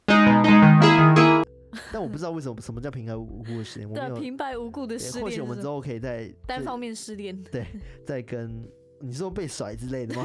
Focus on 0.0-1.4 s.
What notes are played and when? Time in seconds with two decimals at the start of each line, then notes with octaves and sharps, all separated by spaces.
0.08 G#3 D#4
0.26 B2
0.44 G#3 D#4
0.62 D#3
0.80 A#3 E4 G#4
0.98 D#3
1.16 A#3 E4 G#4